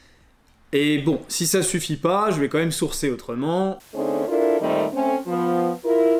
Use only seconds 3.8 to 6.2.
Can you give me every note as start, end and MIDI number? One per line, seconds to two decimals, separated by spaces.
3.94 4.23 50
3.94 4.23 57
3.94 4.23 60
3.94 4.23 61
3.94 4.23 63
3.94 4.23 68
4.28 4.58 62
4.28 4.58 64
4.28 4.58 65
4.28 4.58 69
4.28 4.58 70
4.61 4.85 46
4.61 4.85 51
4.61 4.85 55
4.61 4.85 57
4.61 4.85 60
4.93 5.16 57
4.93 5.16 60
4.93 5.16 61
5.26 5.72 53
5.26 5.72 59
5.84 6.17 64
5.84 6.17 65
5.84 6.17 70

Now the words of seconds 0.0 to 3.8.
Et bon, si ça suffit pas, je vais quand même sourcer autrement.